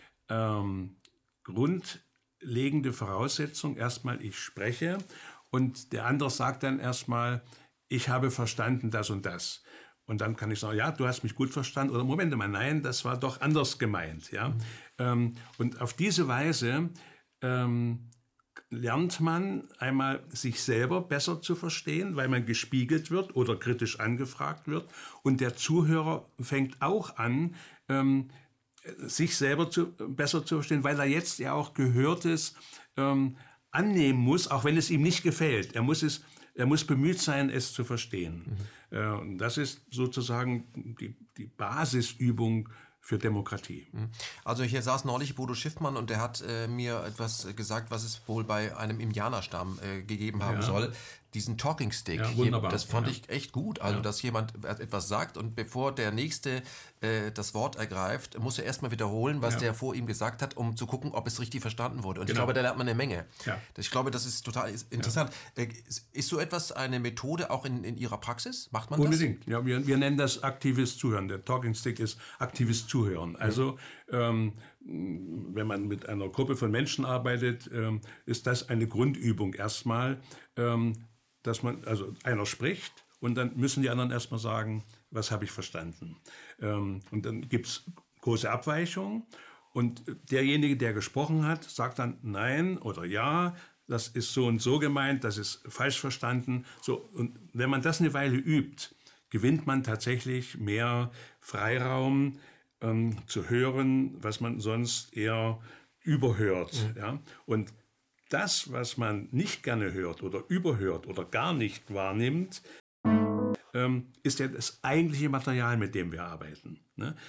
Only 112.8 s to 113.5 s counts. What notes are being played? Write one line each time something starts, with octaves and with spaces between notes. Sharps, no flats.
G#2 A3
B3